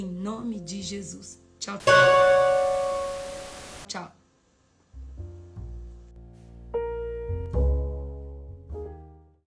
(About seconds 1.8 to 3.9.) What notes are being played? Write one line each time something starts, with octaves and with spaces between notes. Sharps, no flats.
C#5 D5 F#5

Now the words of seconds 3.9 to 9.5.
tchau.